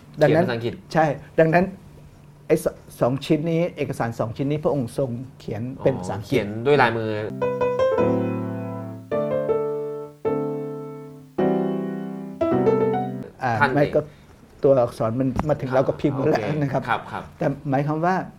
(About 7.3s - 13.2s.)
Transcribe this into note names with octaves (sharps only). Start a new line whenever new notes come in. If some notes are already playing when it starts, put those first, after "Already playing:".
Already playing: C3 G3
B4
B4
C5
A4
A2 F#3 C4 B4
D3 A3 D4 D5
C5
A4
D3 A3 C4 A4
E3 G3 C4 F#4
E4
C3 G3 B3 F#4
A4
A4
F#5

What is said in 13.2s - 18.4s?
อ่าท่านไม่เองก็ตัวอักษรมันมาถึงเราก็พิมพ์โอแล้วเนะครับครับครับ แต่หมายความว่า